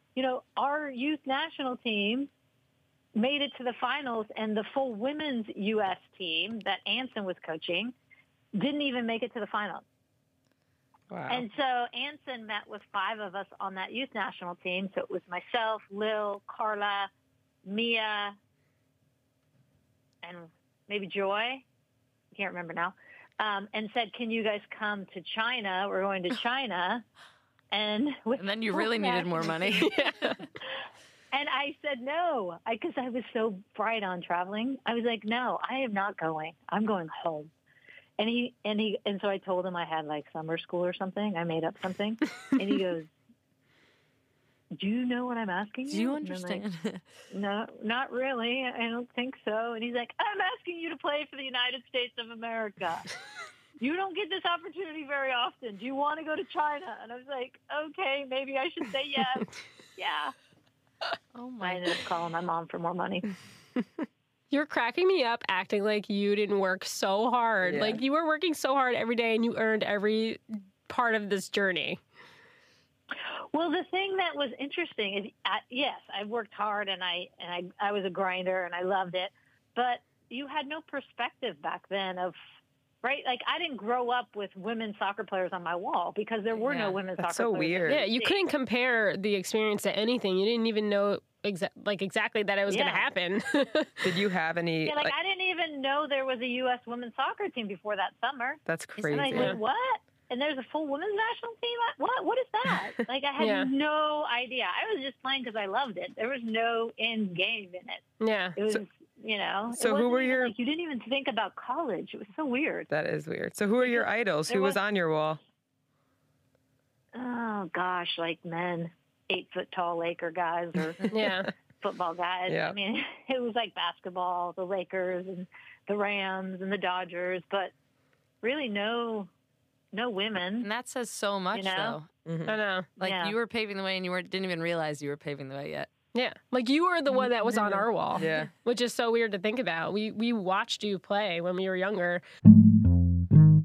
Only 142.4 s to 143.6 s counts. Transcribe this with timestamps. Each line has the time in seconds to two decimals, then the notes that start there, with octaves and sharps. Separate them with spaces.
142.45 G#2 F3 G#3 A3
142.85 F2
143.31 G#1 C3 D#3